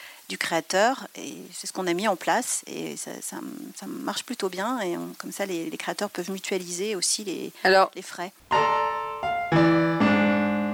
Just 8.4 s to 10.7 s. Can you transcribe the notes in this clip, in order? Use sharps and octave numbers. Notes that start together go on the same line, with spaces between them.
A4 D5 A#5 C6
F5
E3 D5
G#2 D4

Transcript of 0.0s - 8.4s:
du créateur. Et c'est ce qu'on a mis en place. Et ça, ça, marche plutôt bien. Et comme ça, les, créateurs peuvent mutualiser aussi les, Alors, les frais.